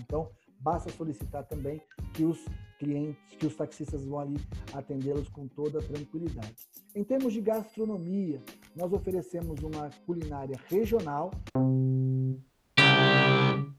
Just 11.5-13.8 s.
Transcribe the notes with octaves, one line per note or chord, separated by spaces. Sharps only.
C3
C2 C#3 G4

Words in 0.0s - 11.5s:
Então, basta solicitar também que os clientes, que os taxistas vão ali atendê-los com toda tranquilidade. Em termos de gastronomia, nós oferecemos uma culinária regional